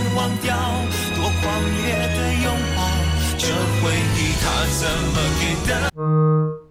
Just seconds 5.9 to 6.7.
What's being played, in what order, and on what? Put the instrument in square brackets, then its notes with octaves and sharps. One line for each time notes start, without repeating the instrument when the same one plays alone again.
[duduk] D#3